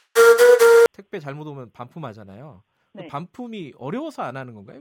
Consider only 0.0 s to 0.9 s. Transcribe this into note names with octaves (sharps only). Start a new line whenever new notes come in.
A#4
B4
A#4